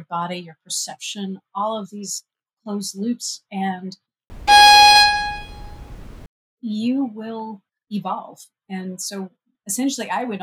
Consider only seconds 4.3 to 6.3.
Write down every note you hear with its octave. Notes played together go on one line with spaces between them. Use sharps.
G#5